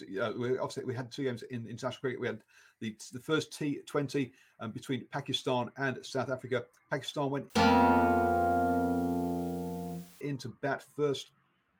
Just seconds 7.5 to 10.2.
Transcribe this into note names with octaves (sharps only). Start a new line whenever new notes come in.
F2 A#3 B3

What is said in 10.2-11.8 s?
in to bat first,